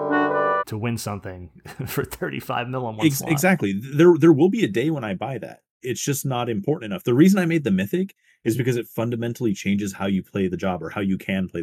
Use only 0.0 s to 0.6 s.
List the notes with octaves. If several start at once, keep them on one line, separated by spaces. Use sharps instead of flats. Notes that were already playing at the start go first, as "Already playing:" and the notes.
Already playing: F#2 D3 G3
D4 F#4
B4 D5